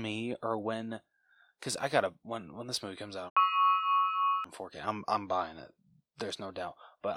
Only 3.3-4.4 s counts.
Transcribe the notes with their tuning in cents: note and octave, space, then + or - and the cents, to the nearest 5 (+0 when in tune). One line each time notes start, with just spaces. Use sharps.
C#6 +0 E6 -25